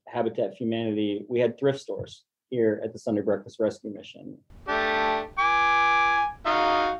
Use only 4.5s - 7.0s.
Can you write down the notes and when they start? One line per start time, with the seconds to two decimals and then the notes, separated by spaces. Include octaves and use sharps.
4.68 A3 D4 G4
5.39 G#5 D6
6.46 D#4 F#4 F5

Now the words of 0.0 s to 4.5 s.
Habitat for Humanity, we had thrift stores here at the Sunday Breakfast Rescue Mission.